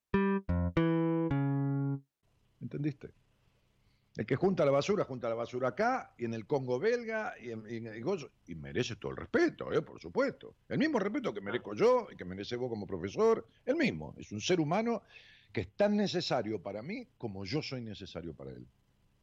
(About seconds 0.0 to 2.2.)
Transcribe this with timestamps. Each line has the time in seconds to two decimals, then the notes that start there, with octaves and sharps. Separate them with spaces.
0.14 G3
0.49 F2
0.77 E3
1.31 C#3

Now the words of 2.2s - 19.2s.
¿Entendiste? El que junta la basura, junta la basura acá, y en el Congo belga, y, en, y, merece todo el respeto, ¿eh? por supuesto. El mismo respeto que merezco yo y que merece vos como profesor, el mismo. Es un ser humano que es tan necesario para mí como yo soy necesario para él.